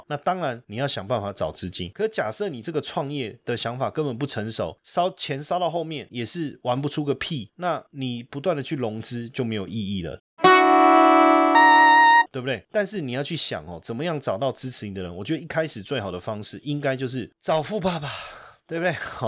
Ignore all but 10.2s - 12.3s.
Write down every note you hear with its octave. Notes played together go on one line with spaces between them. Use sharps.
D4 E4 F#4
A#5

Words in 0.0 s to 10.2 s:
那当然你要想办法找资金。可假设你这个创业的想法根本不成熟，烧钱烧到后面也是玩不出个屁，那你不断的去融资就没有意义了。